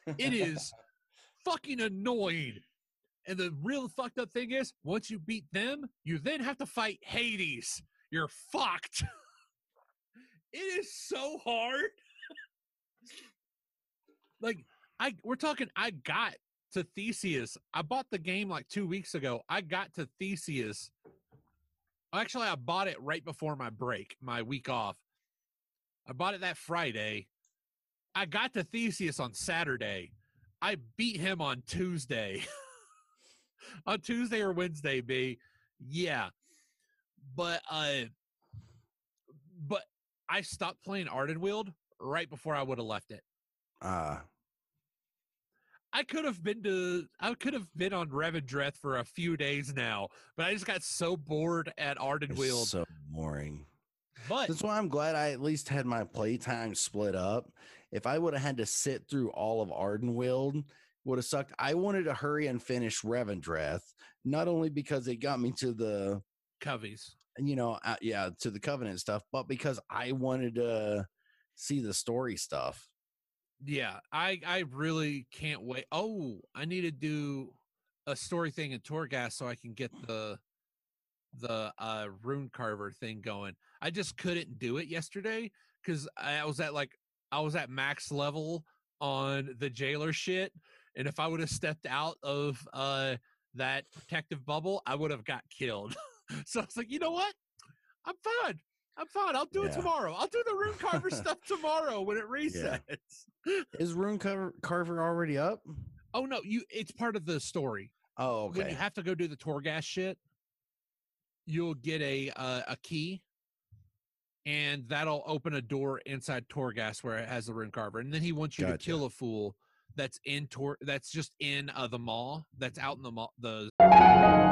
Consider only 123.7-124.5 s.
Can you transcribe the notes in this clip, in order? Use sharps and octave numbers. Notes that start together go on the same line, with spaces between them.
F#3 F5
F2 G#5
F#5
F#1
D#3 D#5